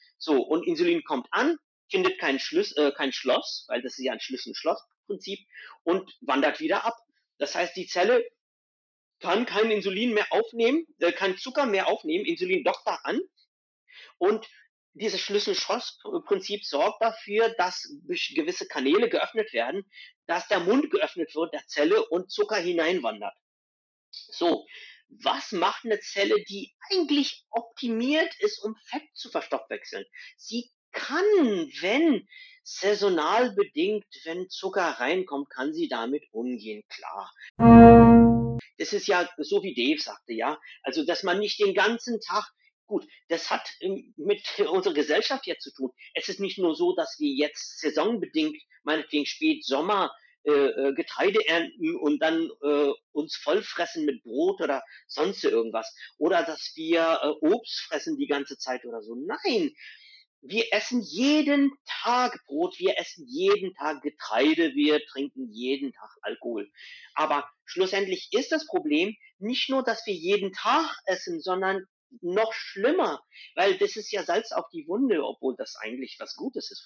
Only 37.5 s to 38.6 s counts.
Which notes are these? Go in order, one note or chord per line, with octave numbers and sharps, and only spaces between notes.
C2 A#2 A#3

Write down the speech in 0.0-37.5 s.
So, und Insulin kommt an, findet kein, Schluss, äh, kein Schloss, weil das ist ja ein Schlüssel-Schloss-Prinzip, und wandert wieder ab. Das heißt, die Zelle kann kein Insulin mehr aufnehmen, äh, kein Zucker mehr aufnehmen, Insulin dockt da an und dieses Schlüssel-Schloss-Prinzip sorgt dafür, dass gewisse Kanäle geöffnet werden, dass der Mund geöffnet wird der Zelle und Zucker hineinwandert. So, was macht eine Zelle, die eigentlich optimiert ist, um Fett zu verstoffwechseln? Sie kann, wenn saisonal bedingt, wenn Zucker reinkommt, kann sie damit umgehen, klar.